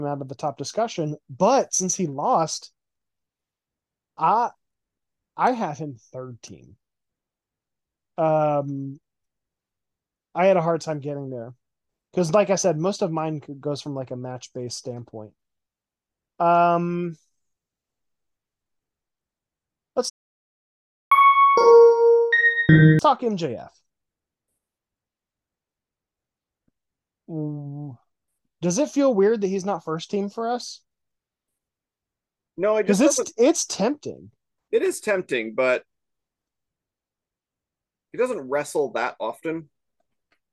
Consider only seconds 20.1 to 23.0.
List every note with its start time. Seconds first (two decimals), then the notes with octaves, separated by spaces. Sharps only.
21.11 C#6
21.57 A#4
22.32 A#6
22.69 D#3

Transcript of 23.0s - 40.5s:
talk MJF. Does it feel weird that he's not first team for us? No, because it's it's tempting. It is tempting, but he doesn't wrestle that often.